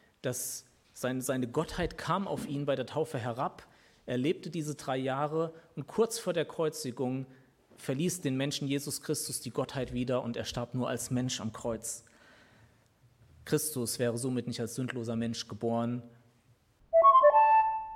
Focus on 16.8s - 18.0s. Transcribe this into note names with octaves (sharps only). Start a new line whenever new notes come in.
E5
C#6
C6
D5
A5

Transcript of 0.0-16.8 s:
dass seine, seine Gottheit kam auf ihn bei der Taufe herab. Er lebte diese drei Jahre und kurz vor der Kreuzigung verließ den Menschen Jesus Christus die Gottheit wieder und er starb nur als Mensch am Kreuz. Christus wäre somit nicht als sündloser Mensch geboren